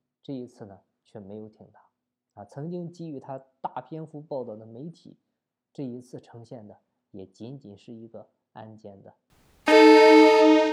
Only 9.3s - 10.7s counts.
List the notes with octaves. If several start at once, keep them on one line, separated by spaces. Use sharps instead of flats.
D#4 A4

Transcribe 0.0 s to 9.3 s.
这一次呢却没有挺他，啊，曾经给予他大篇幅报道的媒体，这一次呈现的也仅仅是一个案件的